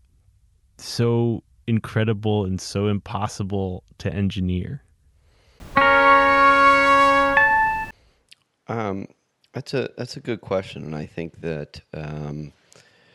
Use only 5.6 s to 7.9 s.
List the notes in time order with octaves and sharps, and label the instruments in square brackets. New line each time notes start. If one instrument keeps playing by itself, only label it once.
[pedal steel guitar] C#4 A#4 [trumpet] C#5 [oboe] C#6
[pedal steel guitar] A5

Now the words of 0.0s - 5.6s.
so incredible and so impossible to engineer